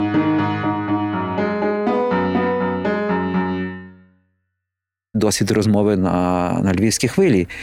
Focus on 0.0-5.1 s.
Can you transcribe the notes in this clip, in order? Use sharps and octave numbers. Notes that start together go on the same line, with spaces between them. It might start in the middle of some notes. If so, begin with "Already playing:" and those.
Already playing: G#2
D#3
G#2
G#2
G#2
F#2
G#3
G#3
B3
F#2
B3
F#2
G#3
F#2
F#2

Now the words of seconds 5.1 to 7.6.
досвід розмови на, на львівській хвилі.